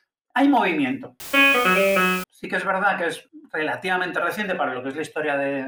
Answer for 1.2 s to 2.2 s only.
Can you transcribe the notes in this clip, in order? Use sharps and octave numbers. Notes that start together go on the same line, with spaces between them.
C#4
B3
F#3
G3
F#3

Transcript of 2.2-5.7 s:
Sí que es verdad que es relativamente reciente para lo que es la historia de,